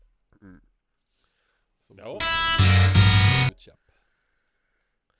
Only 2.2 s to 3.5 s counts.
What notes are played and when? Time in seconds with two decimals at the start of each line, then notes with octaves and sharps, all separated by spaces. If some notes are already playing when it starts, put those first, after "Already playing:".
2.21 E4
2.59 F#2 D3 A#3
2.95 A1 G2 F3 B3 A#4
3.28 C3